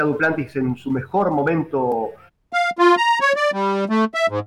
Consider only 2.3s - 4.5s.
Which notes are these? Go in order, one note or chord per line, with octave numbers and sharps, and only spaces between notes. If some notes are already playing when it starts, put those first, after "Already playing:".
F5
F4
A#5
C#5
D5
G3
A3
E5
G#2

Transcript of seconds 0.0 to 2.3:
Duplantis en su mejor momento